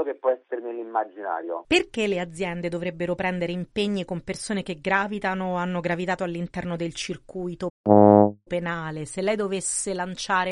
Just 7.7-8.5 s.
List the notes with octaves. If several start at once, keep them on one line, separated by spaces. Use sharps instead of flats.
G#2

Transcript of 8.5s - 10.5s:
penale? Se lei dovesse lanciare